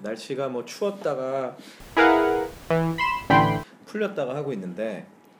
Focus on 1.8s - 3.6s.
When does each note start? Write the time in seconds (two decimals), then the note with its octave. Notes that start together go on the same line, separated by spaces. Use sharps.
1.97 E4 G#4 A#4 B4 F5 F#5
2.70 E3
2.98 B5 C6 E7
3.29 A1 D3 E3 G5 B5 C6